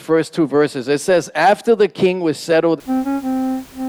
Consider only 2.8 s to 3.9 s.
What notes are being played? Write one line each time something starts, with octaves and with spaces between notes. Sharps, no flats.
C4
C#4
C4
C4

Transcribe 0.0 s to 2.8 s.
first two verses, it says, After the king was settled